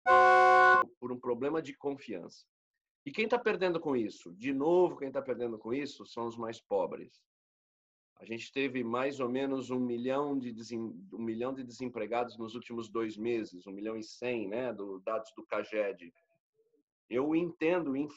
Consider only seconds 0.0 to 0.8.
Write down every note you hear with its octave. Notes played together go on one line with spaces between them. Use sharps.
F#4 C5 F#5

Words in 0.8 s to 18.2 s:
por um problema de confiança. E quem está perdendo com isso? De novo, quem está perdendo com isso são os mais pobres. A gente teve mais ou menos um milhão de, um milhão de desempregados nos últimos dois meses, um milhão e cem, né, do, dados do CAGED. Eu entendo,